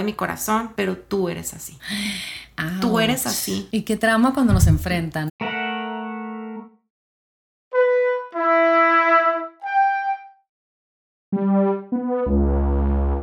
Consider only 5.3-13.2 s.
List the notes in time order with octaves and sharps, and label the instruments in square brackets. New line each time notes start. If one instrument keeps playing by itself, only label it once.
[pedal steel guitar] A3 A#4 E5 F#5
[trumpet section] B4
E4
G5
[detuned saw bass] G3
B3
C#2